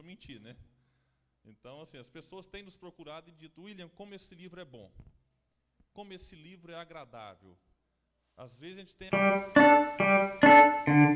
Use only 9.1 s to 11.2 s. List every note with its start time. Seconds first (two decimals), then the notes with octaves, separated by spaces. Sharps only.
9.13 G3
9.56 D4 A4
10.00 G3
10.43 D4 A4
10.87 D3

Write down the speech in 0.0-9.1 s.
eu mentir, né? Então, assim, as pessoas têm nos procurado e dito, William, como esse livro é bom, como esse livro é agradável. Às vezes a gente tem